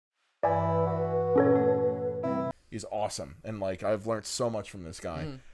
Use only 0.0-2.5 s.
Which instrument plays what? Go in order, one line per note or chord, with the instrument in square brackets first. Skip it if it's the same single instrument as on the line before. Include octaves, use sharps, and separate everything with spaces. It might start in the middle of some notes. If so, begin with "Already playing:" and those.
[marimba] G2 E3 [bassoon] E4 [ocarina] B4 [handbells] D5 G#5
[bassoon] F#4
[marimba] A#2 [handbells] C#4 A4 C#5
[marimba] A3
[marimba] C3 G3 [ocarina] C4 [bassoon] E4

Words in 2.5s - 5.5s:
He's awesome, and like I've learned so much from this guy.